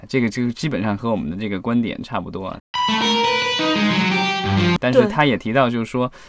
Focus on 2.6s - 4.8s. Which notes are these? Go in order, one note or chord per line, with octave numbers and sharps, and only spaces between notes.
B5
A3
A#4
B4
B4
D#4
G#3
F#3
G4
G2
F3